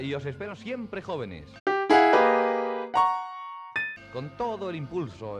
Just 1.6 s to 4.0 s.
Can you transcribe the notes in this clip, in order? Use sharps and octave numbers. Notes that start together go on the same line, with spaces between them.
G4
E4 G#4 F5 F#5
A#3 G4 G#4 B4 D#5
F#5 A#5 C#6
A6 D#7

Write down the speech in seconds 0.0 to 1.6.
y os espero siempre jóvenes,